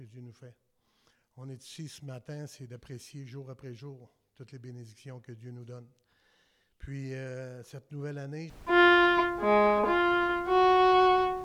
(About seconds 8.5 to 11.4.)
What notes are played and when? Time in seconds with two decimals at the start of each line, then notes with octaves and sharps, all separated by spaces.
8.69 F4
9.41 G#3
9.86 F4
10.48 F#4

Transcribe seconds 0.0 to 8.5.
Dieu nous fait. On est ici ce matin, c'est d'apprécier jour après jour toutes les bénédictions que Dieu nous donne. Puis euh, cette nouvelle année,